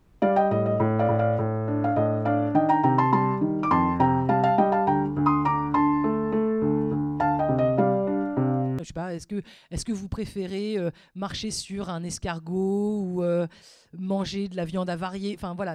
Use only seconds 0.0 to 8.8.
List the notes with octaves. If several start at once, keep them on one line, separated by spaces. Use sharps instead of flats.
G3 D5 F5
D#5 G5
A2 D#5
D#5
A2
D5 F5
A2
D5 F5
A2
D4
F5
A2 D#5
D4 D5 F5
D#3 D#5 G5
G5 A#5
C3 G5 A#5
A5 C6
G3 A5 C6
D#3
D6
F2 A5 C6
C3 G5 A#5
G3 F5 A5
F5 A5
G3 D#5 G5
F5 A5
D2 G5 A#5
D2
C6 D#6
D3 A#5 D6
D2 A5 C6
A3
A3
D2
D2
D2 F5 A5
D#5 G5
C3
D#5
G3 D5 F5
D4
C3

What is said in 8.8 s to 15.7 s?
Je sais pas. Est-ce que est-ce que vous préférez marcher sur un escargot ou manger de la viande avariée? Enfin voilà.